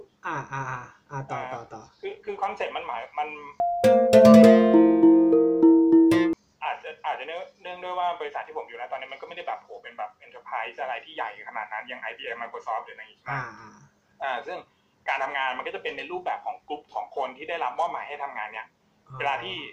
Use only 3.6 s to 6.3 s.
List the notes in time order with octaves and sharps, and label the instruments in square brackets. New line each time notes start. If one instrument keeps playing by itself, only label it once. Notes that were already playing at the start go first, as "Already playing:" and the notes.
Already playing: [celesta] F5
[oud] A#3 [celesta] C5
[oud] A3 [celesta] C5
[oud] D3
E3
[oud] F3 [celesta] A#4
[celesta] E4
E4
A#4
E4
E4
[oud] F3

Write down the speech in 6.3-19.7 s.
อาจจะอาจจะเนื่องเนื่องด้วยว่าบริษัทที่ผมอยู่นะตอนนี้มันก็ไม่ได้แบบโหเป็นแบบ enterprise อะไรที่ใหญ่ขนาดนั้นอย่าง IBM Microsoft หรืออะไรอย่างงี้ใช่ไหมอ่าอ่า อ่า ซึ่งการทำงานมันก็จะเป็นในรูปแบบของกลุ่มของคนที่ได้รับมอบหมายให้ทำงานเนี่ยเวลาที่